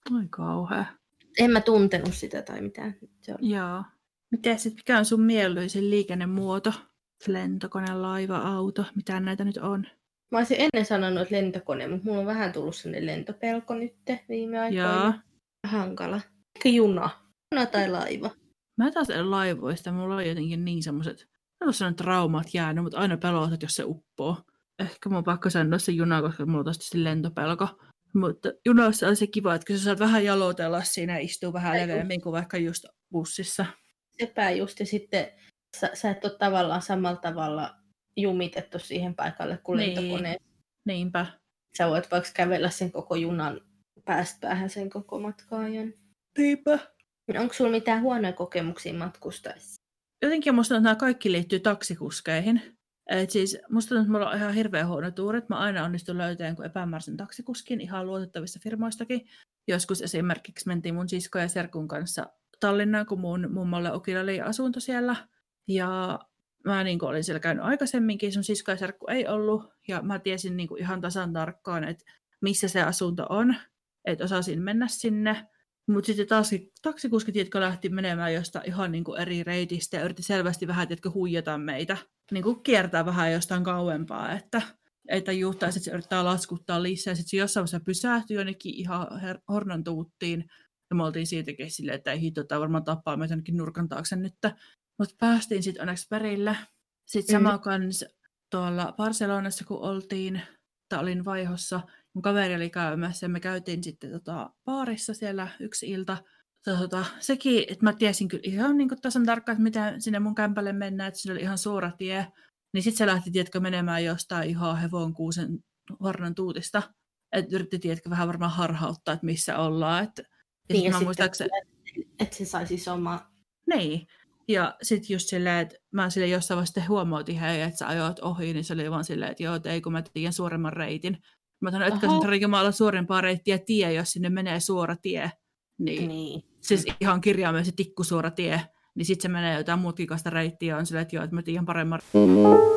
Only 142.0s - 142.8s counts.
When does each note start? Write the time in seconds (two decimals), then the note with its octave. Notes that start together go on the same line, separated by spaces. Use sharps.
142.14 G#2
142.26 F#2
142.37 G#2
142.45 G#4
142.52 A4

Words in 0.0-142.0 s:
Oi kauhea. En mä tuntenut sitä tai mitään. Se oli. Joo. Miten sitten, mikä on sun mieluisin liikennemuoto? Lentokone, laiva, auto, mitä näitä nyt on? Mä olisin ennen sanonut, että lentokone, mutta mulla on vähän tullut sellainen lentopelko nyt viime aikoina. Joo. Hankala. Ehkä juna. Juna tai laiva. Mä taas en laivoista, mulla on jotenkin niin semmoiset, en ole sellainen traumat jäänyt, mutta aina pelotat, jos se uppoo. Ehkä mun on pakko sanoa se juna, koska mulla on tietysti lentopelko. Mutta junassa on se kiva, että kun sä saat vähän jalotella siinä ja istuu vähän leveämmin kuin vaikka just bussissa. Sepä just, ja sitten sä, sä et ole tavallaan samalla tavalla jumitettu siihen paikalle kuin Niin. lentokone. Niinpä. Sä voit vaikka kävellä sen koko junan päästä päähän sen koko matkaa ajan. Niinpä. Onko sulla mitään huonoja kokemuksia matkustaessa? Jotenkin musta tuntuu, että nämä kaikki liittyy taksikuskeihin. Et siis musta tuntuu, että mulla on ihan hirveän huono tuurit. Mä aina onnistun löytämään jonkun epämääräisen taksikuskin ihan luotettavista firmoistakin. Joskus esimerkiksi mentiin mun sisko ja serkun kanssa Tallinnaan, kun mun mummolle Okilla oli asunto siellä. Ja mä niin olin siellä käynyt aikaisemminkin, sun sisko ja serkku ei ollut. Ja mä tiesin niin ihan tasan tarkkaan, että missä se asunto on. Että osasin mennä sinne. Mutta sitten taas taksikuskit, jotka lähti menemään jostain ihan niin kuin eri reitistä ja yritti selvästi vähän, että huijata meitä. Niin kuin kiertää vähän jostain kauempaa, että että juhtaa, sitten se yrittää laskuttaa lisää. Sitten se jossain vaiheessa pysähtyi jonnekin ihan hornan tuuttiin. Ja me oltiin siitäkin silleen, että ei hitto, tämä varmaan tappaa meitä jonnekin nurkan taakse nyt. Mutta päästiin sitten onneksi perille. Sitten sama kans tuolla Barcelonassa, kun oltiin, tai olin vaihossa, mun kaveri oli käymässä ja me käytiin sitten tota, baarissa siellä yksi ilta. Tota, sekin, että mä tiesin kyllä ihan niin tasan tarkkaan, että miten sinne mun kämpälle mennään, että siinä oli ihan suora tie. Niin sitten se lähti, tiedätkö, menemään jostain ihan hevonkuusen varnan tuutista. Että yritti, tiedätkö, vähän varmaan harhauttaa, että missä ollaan. Että, Niin, niin, ja muistaakseni, että se sai siis oma... niin. Ja sitten just silleen, että mä sille jossain vaiheessa huomautin hei, että sä ajoit ohi, niin se oli vaan silleen, että joo, ei kun mä tiedän suoremman reitin. Mä sanoin, että tarvitsen olla suorempaa reittiä tie, jos sinne menee suora tie. Niin, Niin. siis ihan kirjaimellisesti tikkusuora tie. Niin sitten se menee jotain mutkikasta reittiä on silleen, että joo, että mä tiedän paremman